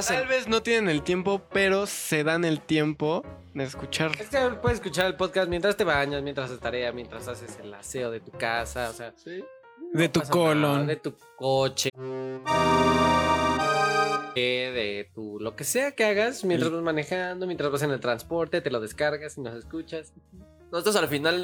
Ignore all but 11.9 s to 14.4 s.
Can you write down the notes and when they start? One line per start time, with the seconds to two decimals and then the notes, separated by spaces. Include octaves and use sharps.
11.96 C3
12.46 E2 C3 D#4 A#5 D6
13.59 D3 G#3 G5 D#6 G6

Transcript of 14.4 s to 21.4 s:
de tu lo que sea que hagas mientras vas manejando, mientras vas en el transporte, te lo descargas y nos escuchas. Nosotros al final